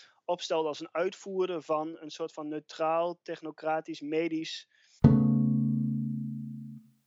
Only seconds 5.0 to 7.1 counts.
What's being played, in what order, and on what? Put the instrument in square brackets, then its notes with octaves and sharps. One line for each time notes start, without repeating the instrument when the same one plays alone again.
[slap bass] C#3 A3 B3